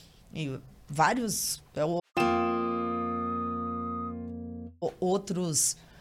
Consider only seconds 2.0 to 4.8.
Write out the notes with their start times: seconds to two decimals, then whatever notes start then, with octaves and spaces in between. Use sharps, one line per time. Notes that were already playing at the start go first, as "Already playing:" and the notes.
2.17 F2 A#3 F4 G5 D#6 E7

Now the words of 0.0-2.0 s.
E vários é,